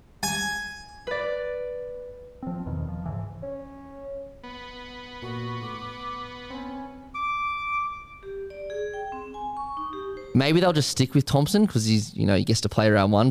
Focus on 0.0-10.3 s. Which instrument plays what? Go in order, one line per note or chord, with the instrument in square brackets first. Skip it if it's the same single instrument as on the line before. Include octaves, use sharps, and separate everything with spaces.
[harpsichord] G#5
[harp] B4 D5
[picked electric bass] F3 C4
F1 E2 B2 D#3
F3
G#2 C#3 E3
[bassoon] C#4
[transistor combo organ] B3
[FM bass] A#2 [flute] F#4
[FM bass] A2 [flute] D6
[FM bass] C4 [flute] C#4
[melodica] D6
[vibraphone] G4
D5
G#4
G5
C4
G#5
C#6
D#4
G4
C5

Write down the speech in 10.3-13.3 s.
Maybe they'll just stick with Thompson because he's you know he gets to play round one.